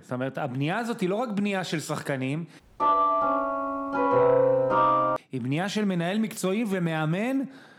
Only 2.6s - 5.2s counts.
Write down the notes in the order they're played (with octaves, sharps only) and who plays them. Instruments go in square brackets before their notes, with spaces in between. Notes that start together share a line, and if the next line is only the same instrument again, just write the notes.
[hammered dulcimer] D4 E5 D6
C#4
C#4 B4
C3 C4
D#4 F5 C6 D6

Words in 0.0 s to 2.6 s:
זאת אומרת, הבנייה הזאת היא לא רק בנייה של שחקנים,